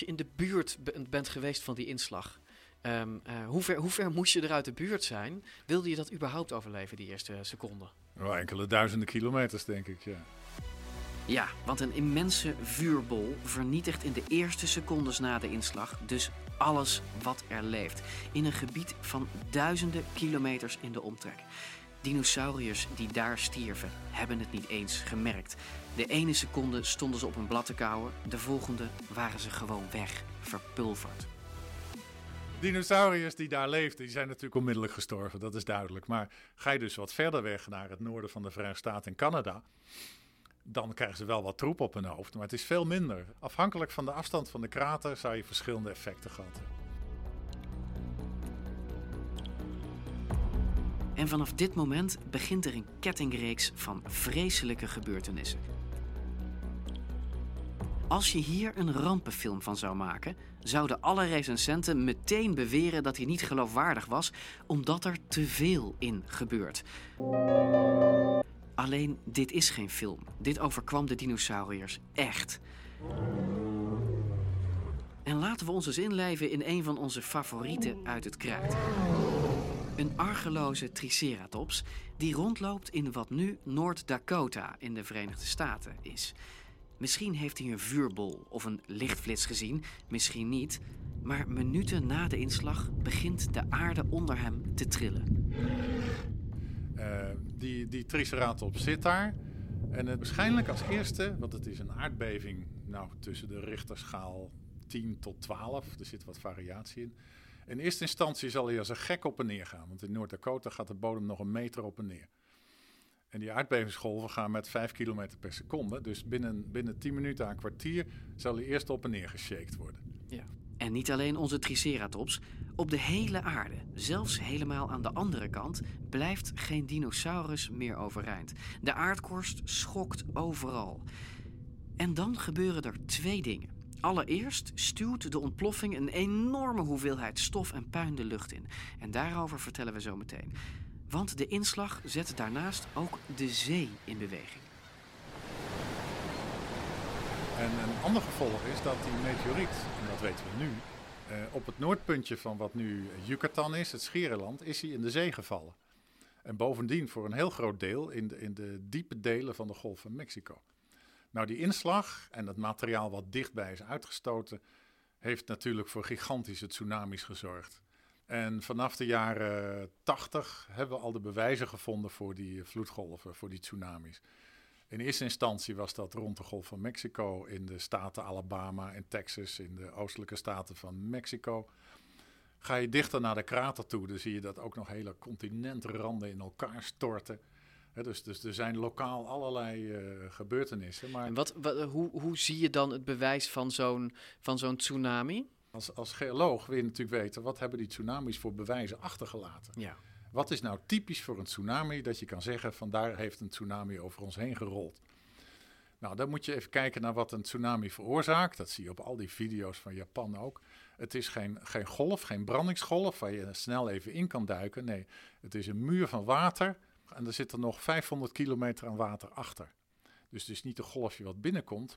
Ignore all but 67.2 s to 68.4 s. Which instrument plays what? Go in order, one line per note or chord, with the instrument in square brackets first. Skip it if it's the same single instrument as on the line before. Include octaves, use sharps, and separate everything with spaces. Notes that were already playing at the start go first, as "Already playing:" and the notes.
Already playing: [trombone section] B2 G3 C4
[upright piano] D#5
C#5
D5
D5
C#5
D5